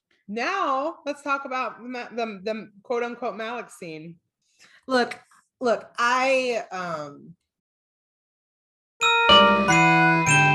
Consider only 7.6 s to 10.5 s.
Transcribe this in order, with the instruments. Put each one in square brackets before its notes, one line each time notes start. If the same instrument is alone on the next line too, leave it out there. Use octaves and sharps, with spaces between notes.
[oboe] A#4 [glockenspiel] E6 D#7
[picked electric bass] C#2 G3 G#3 [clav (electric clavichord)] D5
[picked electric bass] E3 [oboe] F#5 [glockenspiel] B5 C7 D#7
[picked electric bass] G#2 D3 [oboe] G5 [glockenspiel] D7 E7 G7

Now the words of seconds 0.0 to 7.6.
Now let's talk about the the, the quote unquote Malex scene. Look, look, I um